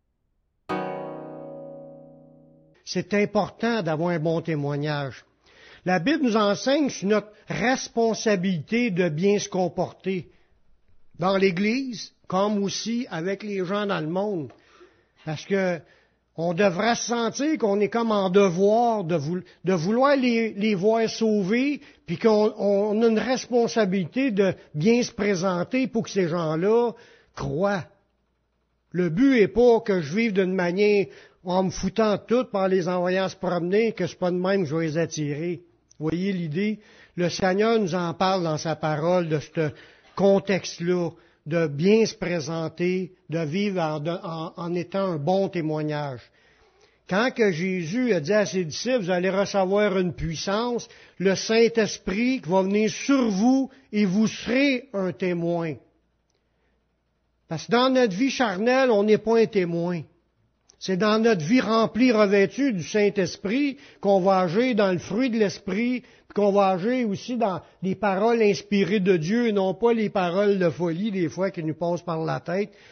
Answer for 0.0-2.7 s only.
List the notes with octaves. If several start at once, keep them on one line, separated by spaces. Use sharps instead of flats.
D#3 F#3 B3 C#4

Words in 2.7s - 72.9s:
C'est important d'avoir un bon témoignage. La Bible nous enseigne sur notre responsabilité de bien se comporter dans l'Église, comme aussi avec les gens dans le monde. Parce que on devrait sentir qu'on est comme en devoir de, vouloir les, voir sauvés, puis qu'on a une responsabilité de bien se présenter pour que ces gens-là croient. Le but n'est pas que je vive d'une manière en me foutant tout par les envoyant se promener, que c'est pas de même que je vais les attirer. Voyez l'idée? Le Seigneur nous en parle dans sa parole de ce contexte-là, de bien se présenter, de vivre en, étant un bon témoignage. Quand que Jésus a dit à ses disciples, vous allez recevoir une puissance, le Saint-Esprit qui va venir sur vous et vous serez un témoin. Parce que dans notre vie charnelle, on n'est pas un témoin. C'est dans notre vie remplie, revêtue du Saint-Esprit qu'on va agir dans le fruit de l'Esprit, qu'on va agir aussi dans les paroles inspirées de Dieu, non pas les paroles de folie des fois qui nous passent par la tête,